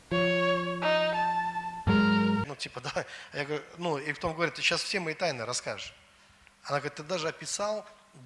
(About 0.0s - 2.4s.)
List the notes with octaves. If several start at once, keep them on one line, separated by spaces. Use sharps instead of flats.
F3 C#5
D#4
A5
G#2 F#3 G#3 A#4